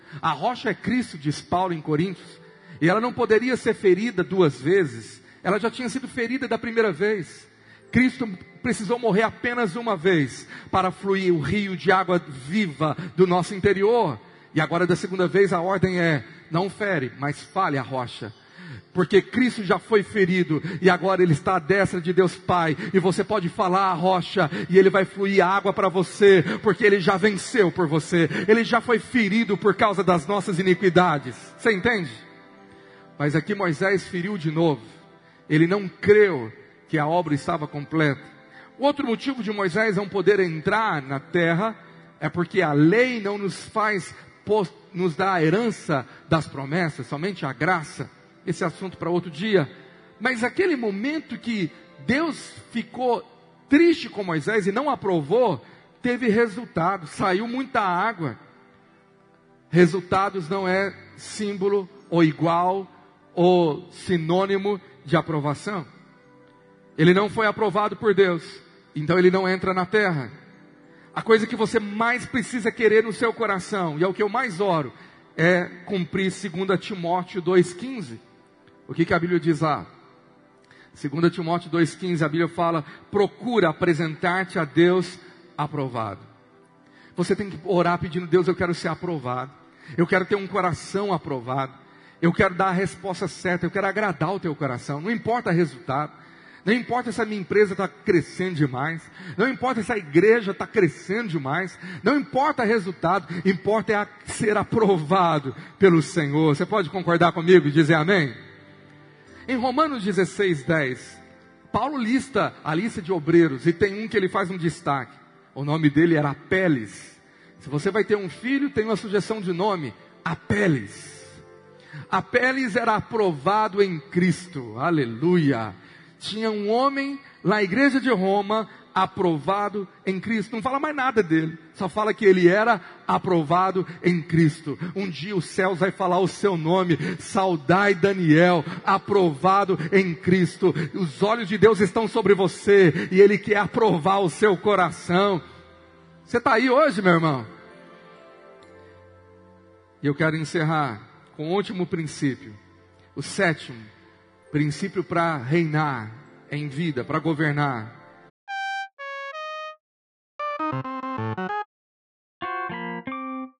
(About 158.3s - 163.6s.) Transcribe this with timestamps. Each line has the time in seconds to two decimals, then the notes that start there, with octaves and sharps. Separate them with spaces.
158.49 G5
158.99 C#5
159.33 D#5
160.39 D5
160.59 D#4
160.72 C3
160.85 C4
161.03 C4
161.18 A2
161.38 F#3
161.49 G#4
162.42 F4 F#4 C5
162.69 F3 A#3 B5
163.07 C4 D6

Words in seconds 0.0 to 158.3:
A rocha é Cristo, diz Paulo em Coríntios. E ela não poderia ser ferida duas vezes. Ela já tinha sido ferida da primeira vez. Cristo precisou morrer apenas uma vez para fluir o rio de água viva do nosso interior. E agora da segunda vez a ordem é: não fere, mas fale a rocha. Porque Cristo já foi ferido e agora Ele está à destra de Deus Pai. E você pode falar a rocha e Ele vai fluir água para você, porque Ele já venceu por você. Ele já foi ferido por causa das nossas iniquidades. Você entende? Mas aqui Moisés feriu de novo. Ele não creu que a obra estava completa. Outro motivo de Moisés não poder entrar na terra é porque a lei não nos faz nos dar a herança das promessas, somente a graça. Esse assunto para outro dia. Mas aquele momento que Deus ficou triste com Moisés e não aprovou, teve resultado, saiu muita água. Resultados não é símbolo ou igual o sinônimo de aprovação. Ele não foi aprovado por Deus, então ele não entra na terra. A coisa que você mais precisa querer no seu coração, e é o que eu mais oro, é cumprir 2 Timóteo 2,15. O que, que a Bíblia diz lá? 2 Timóteo 2,15, a Bíblia fala: procura apresentar-te a Deus aprovado. Você tem que orar pedindo, Deus, eu quero ser aprovado. Eu quero ter um coração aprovado. Eu quero dar a resposta certa, eu quero agradar o teu coração. Não importa o resultado. Não importa se a minha empresa está crescendo demais. Não importa se a igreja está crescendo demais. Não importa o resultado. Importa é ser aprovado pelo Senhor. Você pode concordar comigo e dizer amém? Em Romanos 16, 10, Paulo lista a lista de obreiros e tem um que ele faz um destaque. O nome dele era Apeles. Se você vai ter um filho, tem uma sugestão de nome: Apeles. Apeles era aprovado em Cristo, aleluia. Tinha um homem na igreja de Roma aprovado em Cristo. Não fala mais nada dele, só fala que ele era aprovado em Cristo. Um dia os céus vai falar o seu nome, saudai Daniel, aprovado em Cristo. Os olhos de Deus estão sobre você e ele quer aprovar o seu coração. Você está aí hoje, meu irmão? E eu quero encerrar com o último princípio. O sétimo, princípio para reinar em vida, para governar.